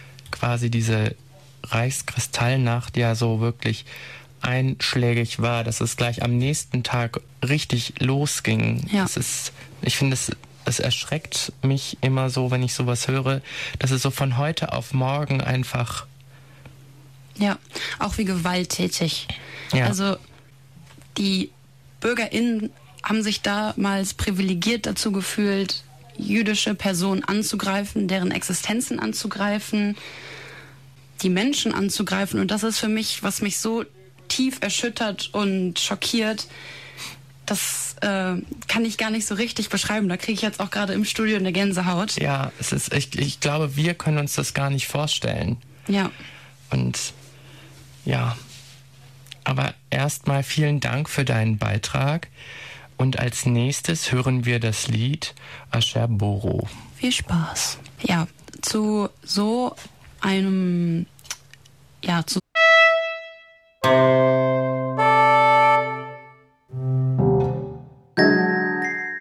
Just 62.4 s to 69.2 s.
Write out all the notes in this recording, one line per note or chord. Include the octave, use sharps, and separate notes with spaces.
E5
C3 C5
A4 D5
C3
D#1 G3
D3 F#3 G#3 G6 G#6 A#6
A#6 C7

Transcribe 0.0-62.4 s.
quasi diese Reichskristallnacht ja so wirklich einschlägig war, dass es gleich am nächsten Tag richtig losging. Ja. Das ist, ich finde es es erschreckt mich immer so, wenn ich sowas höre, dass es so von heute auf morgen einfach ja, auch wie gewalttätig. Ja. Also die BürgerInnen haben sich damals privilegiert dazu gefühlt, jüdische Personen anzugreifen, deren Existenzen anzugreifen, die Menschen anzugreifen. Und das ist für mich, was mich so tief erschüttert und schockiert. Das äh, kann ich gar nicht so richtig beschreiben. Da kriege ich jetzt auch gerade im Studio eine Gänsehaut. Ja, es ist, ich, ich glaube, wir können uns das gar nicht vorstellen. Ja. Und ja, aber erstmal vielen Dank für deinen Beitrag. Und als nächstes hören wir das Lied Asher Boro. Viel Spaß. Ja, zu so einem, ja, zu